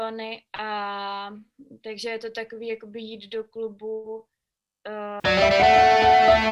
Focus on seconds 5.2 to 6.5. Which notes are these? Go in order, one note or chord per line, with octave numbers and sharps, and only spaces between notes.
F#3 D5
G3 E5
G3
F#5
A3
F#5
F#5
E5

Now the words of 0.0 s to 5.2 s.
a takže je to takový jakoby jít do klubu uh,